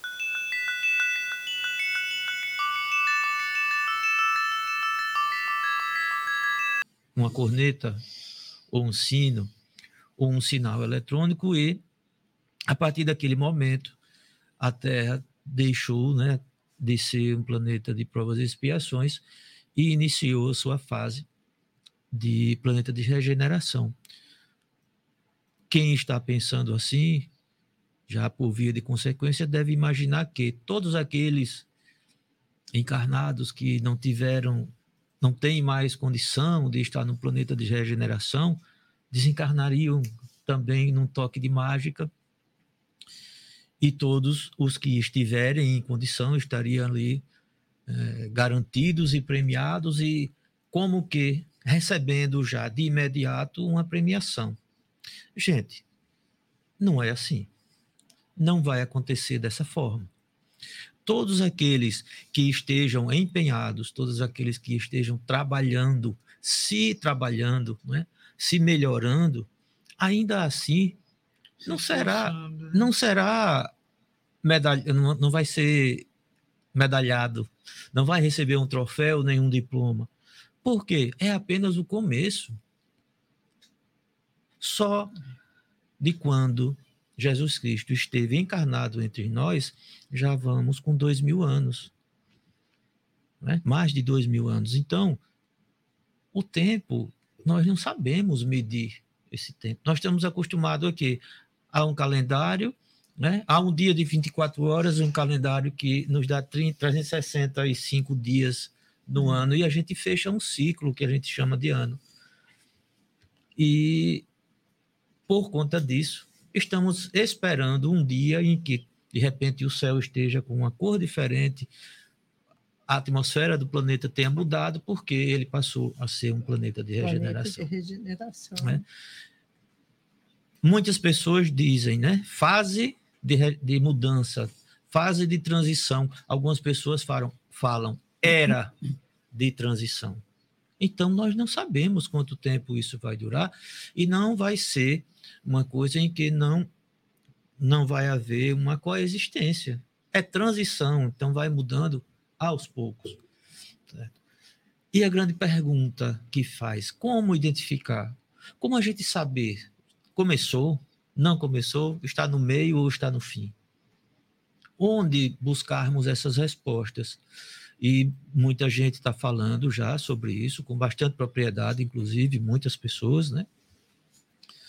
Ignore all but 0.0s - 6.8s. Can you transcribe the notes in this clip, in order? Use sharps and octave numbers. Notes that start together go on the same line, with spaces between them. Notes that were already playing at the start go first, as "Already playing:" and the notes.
F#6
E7
F#6
B6
F#6
E7
F#6
B6
F#6
F#7
F#6
C#7
F#6
F#7
F#6
C#7
D6
C#7
E7
A6
D6
C#7
E7
A6
E6
E7
E6
A6
E6
E7
E6
A6
D6
B6
D6
G#6
D6
B6
D6
G#6
G#6
E7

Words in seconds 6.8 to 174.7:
uma corneta ou um sino ou um sinal eletrônico e a partir daquele momento a Terra deixou, né, de ser um planeta de provas e expiações e iniciou sua fase de planeta de regeneração. Quem está pensando assim já por via de consequência, deve imaginar que todos aqueles encarnados que não tiveram, não têm mais condição de estar no planeta de regeneração, desencarnariam também num toque de mágica e todos os que estiverem em condição estariam ali é, garantidos e premiados e como que recebendo já de imediato uma premiação. Gente, não é assim não vai acontecer dessa forma. Todos aqueles que estejam empenhados, todos aqueles que estejam trabalhando, se trabalhando, não é? se melhorando, ainda assim não será, né? não será medalha, não, não vai ser medalhado, não vai receber um troféu nem um diploma. Por quê? É apenas o começo. Só de quando Jesus Cristo esteve encarnado entre nós, já vamos com dois mil anos. Né? Mais de dois mil anos. Então, o tempo, nós não sabemos medir esse tempo. Nós estamos acostumados aqui a um calendário, né? a um dia de 24 horas, um calendário que nos dá 30, 365 dias no uhum. ano e a gente fecha um ciclo que a gente chama de ano. E por conta disso, estamos esperando um dia em que de repente o céu esteja com uma cor diferente, a atmosfera do planeta tenha mudado porque ele passou a ser um planeta de regeneração. Planeta de regeneração. Né? Muitas pessoas dizem, né? Fase de, de mudança, fase de transição. Algumas pessoas falam, falam era de transição. Então, nós não sabemos quanto tempo isso vai durar e não vai ser uma coisa em que não, não vai haver uma coexistência. É transição, então vai mudando aos poucos. Certo? E a grande pergunta que faz: como identificar? Como a gente saber? Começou? Não começou? Está no meio ou está no fim? Onde buscarmos essas respostas? E muita gente está falando já sobre isso, com bastante propriedade, inclusive muitas pessoas, né?